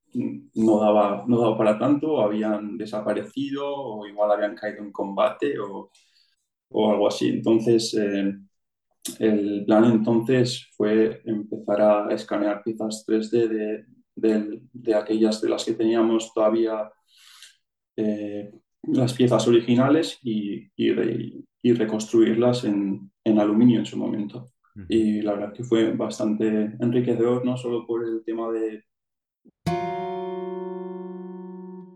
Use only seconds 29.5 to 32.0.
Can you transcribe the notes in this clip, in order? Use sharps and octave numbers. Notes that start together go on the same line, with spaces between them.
F#3 F4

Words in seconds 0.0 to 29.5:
no, daba, no daba para tanto, habían desaparecido o igual habían caído en combate o, o algo así. Entonces eh, el plan entonces fue empezar a escanear piezas 3D de, de, de aquellas de las que teníamos todavía eh, las piezas originales y, y, y reconstruirlas en, en, aluminio en su momento. Y la verdad que fue bastante enriquecedor, no solo por el tema de,